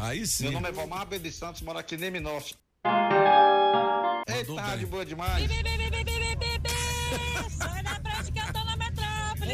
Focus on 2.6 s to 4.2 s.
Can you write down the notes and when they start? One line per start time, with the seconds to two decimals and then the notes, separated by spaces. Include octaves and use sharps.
2.85 G#3 A#3 F4
3.10 G3
3.26 G2 G#5
3.73 A#3
4.03 F4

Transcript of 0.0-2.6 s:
Aí sim. Meu nome é Valmar Bento de Santos, moro aqui em Neme Norte.